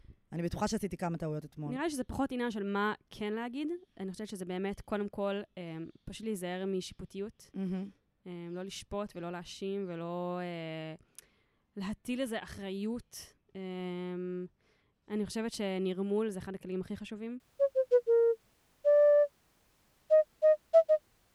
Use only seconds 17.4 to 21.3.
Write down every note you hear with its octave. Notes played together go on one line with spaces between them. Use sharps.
C#5
C5
B4
A#4
D5
D#5
D#5
E5
D#5